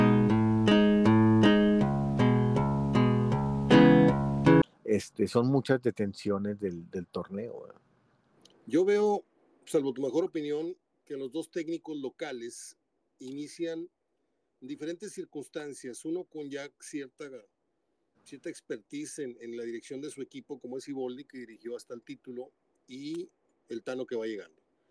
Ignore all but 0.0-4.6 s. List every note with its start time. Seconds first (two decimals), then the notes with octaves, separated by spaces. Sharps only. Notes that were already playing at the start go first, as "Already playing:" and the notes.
Already playing: B2 G#3 D#4
0.30 A2
0.68 G#3 D#4
1.05 A2
1.43 G#3 D#4
1.81 C#2
2.19 B2 G#3
2.56 C#2
2.95 B2 G#3
3.32 C#2
3.71 C#3 E3 G#3 B3
4.08 C#2
4.46 C#3 E3